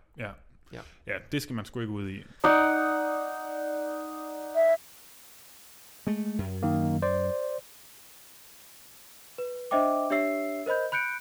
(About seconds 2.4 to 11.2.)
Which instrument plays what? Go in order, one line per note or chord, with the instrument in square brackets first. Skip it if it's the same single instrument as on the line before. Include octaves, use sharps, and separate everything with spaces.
[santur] D#4 D5 F#5
[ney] E5
[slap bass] G#3 A3
F#2
[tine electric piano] D#3 A#3
C5 D5
[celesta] B4
D4 C5 D#5 E5 G5 D6
D4 G4 C#5 E5 E6 C7
A#4 C5 D#5 B5 G6
B5 F#6 G6 C#7 D7